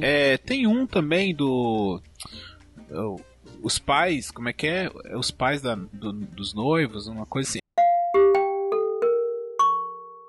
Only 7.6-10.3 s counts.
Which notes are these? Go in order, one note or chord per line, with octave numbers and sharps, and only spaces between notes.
F5
G4
G5
A4
A#4
C#6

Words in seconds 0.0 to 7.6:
É, tem um também do. Os pais, como é que é? Os pais da, do, dos noivos, uma coisa assim.